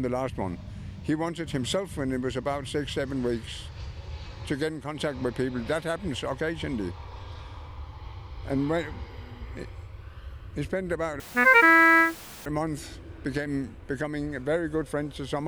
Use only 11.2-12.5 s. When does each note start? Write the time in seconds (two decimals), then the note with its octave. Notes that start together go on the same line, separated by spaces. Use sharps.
11.37 B3
11.45 C5
11.54 A#4
11.62 E4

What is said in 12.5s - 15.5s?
a month became becoming a very good friend to some